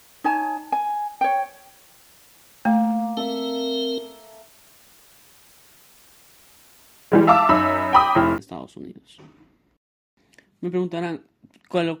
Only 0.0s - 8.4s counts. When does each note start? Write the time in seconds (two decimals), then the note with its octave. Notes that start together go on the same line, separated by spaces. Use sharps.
0.24 D#4 C#5 G#5 A5
0.72 G#5
1.21 C#5 G5
2.65 A3 A#3
3.17 C4 A4 A#4 E5
7.12 E3 G3 G#3
7.27 E5 F5 A5 D6 E6
7.49 F#2 D#4 E5 B5
7.93 G5 A#5 B5 D6 D#6
8.15 F1 E4 F6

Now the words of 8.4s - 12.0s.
Estados Unidos. Me preguntarán, ¿cuál,